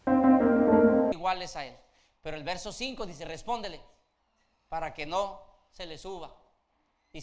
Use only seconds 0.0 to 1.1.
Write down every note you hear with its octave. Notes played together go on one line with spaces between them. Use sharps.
C4 F5
C4
D#5
A#3
A#3
A3
A#3
C4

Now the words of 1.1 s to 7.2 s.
iguales a él. Pero el verso 5 dice, respóndele para que no se le suba y